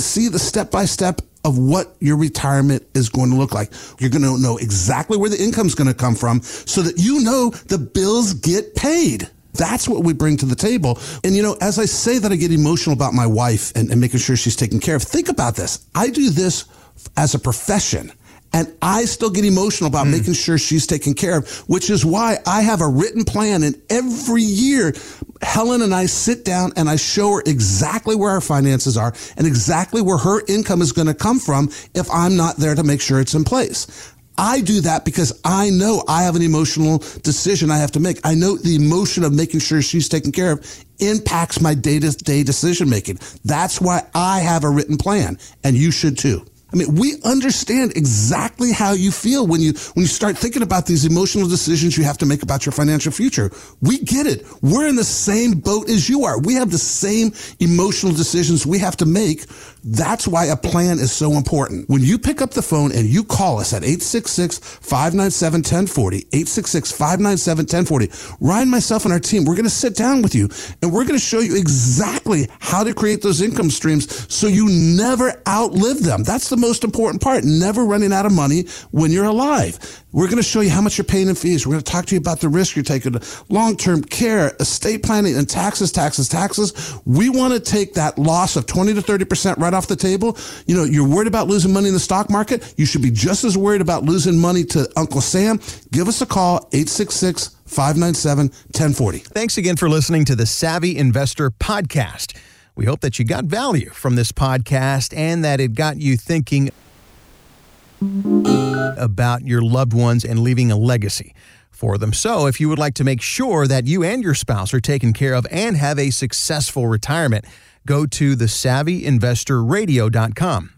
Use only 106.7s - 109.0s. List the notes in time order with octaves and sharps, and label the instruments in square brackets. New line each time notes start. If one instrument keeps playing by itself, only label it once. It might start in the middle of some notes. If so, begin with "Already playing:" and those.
[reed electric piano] G3
G#3 D4 F4
[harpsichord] G#2 C3 C4
[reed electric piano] E5 F#6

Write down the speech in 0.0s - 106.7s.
see the step by step of what your retirement is going to look like. You're going to know exactly where the income's going to come from so that you know the bills get paid. That's what we bring to the table. And, you know, as I say that I get emotional about my wife and, and making sure she's taken care of, think about this. I do this as a profession. And I still get emotional about mm. making sure she's taken care of, which is why I have a written plan. And every year, Helen and I sit down and I show her exactly where our finances are and exactly where her income is going to come from if I'm not there to make sure it's in place. I do that because I know I have an emotional decision I have to make. I know the emotion of making sure she's taken care of impacts my day to day decision making. That's why I have a written plan and you should too. I mean, we understand exactly how you feel when you when you start thinking about these emotional decisions you have to make about your financial future. We get it. We're in the same boat as you are. We have the same emotional decisions we have to make. That's why a plan is so important. When you pick up the phone and you call us at 866-597-1040, 866-597-1040, Ryan, myself, and our team, we're going to sit down with you and we're going to show you exactly how to create those income streams so you never outlive them. That's the most important part. Never running out of money when you're alive. We're going to show you how much you're paying in fees. We're going to talk to you about the risk you're taking, long-term care, estate planning, and taxes, taxes, taxes. We want to take that loss of 20 to 30% right off the table. You know, you're worried about losing money in the stock market. You should be just as worried about losing money to Uncle Sam. Give us a call, 866 597 1040. Thanks again for listening to the Savvy Investor Podcast. We hope that you got value from this podcast and that it got you thinking